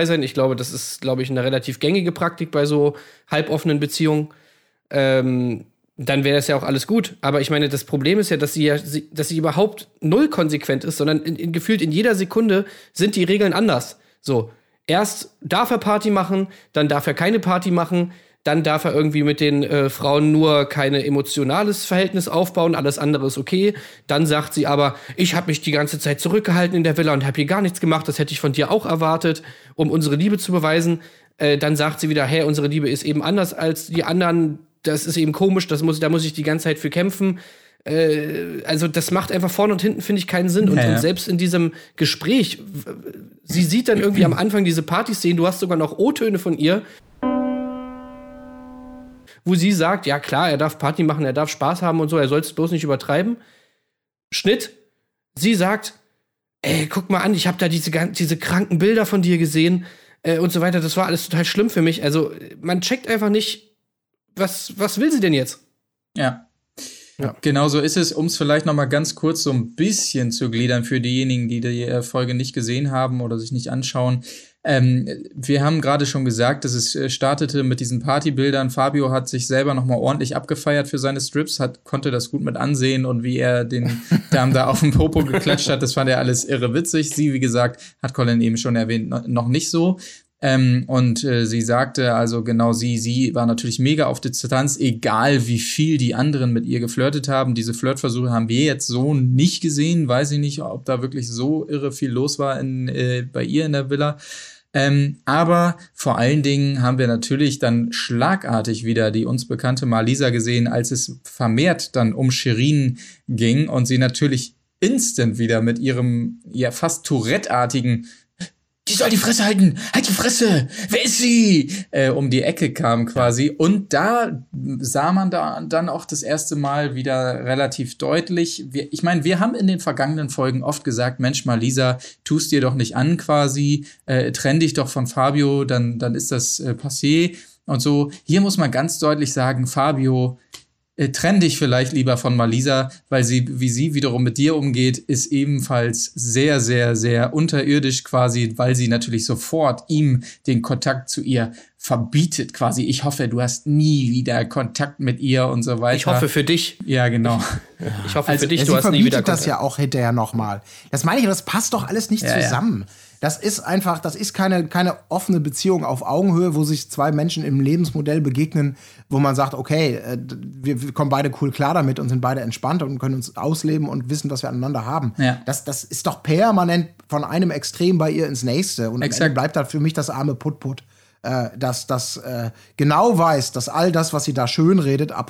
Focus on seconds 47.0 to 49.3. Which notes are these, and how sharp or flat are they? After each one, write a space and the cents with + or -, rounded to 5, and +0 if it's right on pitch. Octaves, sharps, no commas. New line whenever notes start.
B3 +45 D4 -20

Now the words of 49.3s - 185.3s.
wo sie sagt, ja klar, er darf Party machen, er darf Spaß haben und so, er soll es bloß nicht übertreiben. Schnitt, sie sagt, ey, guck mal an, ich habe da diese, diese kranken Bilder von dir gesehen äh, und so weiter. Das war alles total schlimm für mich. Also man checkt einfach nicht, was, was will sie denn jetzt? Ja. Ja. Genau so ist es, um es vielleicht noch mal ganz kurz so ein bisschen zu gliedern für diejenigen, die die äh, Folge nicht gesehen haben oder sich nicht anschauen. Ähm, wir haben gerade schon gesagt, dass es äh, startete mit diesen Partybildern. Fabio hat sich selber noch mal ordentlich abgefeiert für seine Strips, hat, konnte das gut mit ansehen und wie er den Damen da auf dem Popo geklatscht hat, das fand er alles irre witzig. Sie, wie gesagt, hat Colin eben schon erwähnt, noch nicht so. Ähm, und äh, sie sagte, also genau sie, sie war natürlich mega auf Distanz, egal wie viel die anderen mit ihr geflirtet haben. Diese Flirtversuche haben wir jetzt so nicht gesehen. Weiß ich nicht, ob da wirklich so irre viel los war in, äh, bei ihr in der Villa. Ähm, aber vor allen Dingen haben wir natürlich dann schlagartig wieder die uns bekannte Malisa gesehen, als es vermehrt dann um Shirin ging und sie natürlich instant wieder mit ihrem ja fast Tourette-artigen die soll die Fresse halten, halt die Fresse, wer ist sie? Äh, um die Ecke kam quasi. Und da sah man da dann auch das erste Mal wieder relativ deutlich. Wir, ich meine, wir haben in den vergangenen Folgen oft gesagt, Mensch, mal Lisa, tust dir doch nicht an quasi, äh, trenn dich doch von Fabio, dann, dann ist das äh, passé und so. Hier muss man ganz deutlich sagen, Fabio äh, trenn dich vielleicht lieber von Malisa, weil sie, wie sie wiederum mit dir umgeht, ist ebenfalls sehr, sehr, sehr unterirdisch quasi, weil sie natürlich sofort ihm den Kontakt zu ihr verbietet quasi. Ich hoffe, du hast nie wieder Kontakt mit ihr und so weiter. Ich hoffe für dich. Ja, genau. Ich, ich hoffe also, für dich, du hast nie wieder Kontakt. das ja auch hinterher nochmal. Das meine ich, das passt doch alles nicht ja, zusammen. Ja. Das ist einfach, das ist keine, keine offene Beziehung auf Augenhöhe, wo sich zwei Menschen im Lebensmodell begegnen, wo man sagt, okay, äh, wir, wir kommen beide cool klar damit und sind beide entspannt und können uns ausleben und wissen, was wir aneinander haben. Ja. Das, das ist doch permanent von einem Extrem bei ihr ins nächste. Und Exakt. bleibt da für mich das arme Put-Put äh, dass das äh, genau weiß, dass all das, was sie da schön redet ab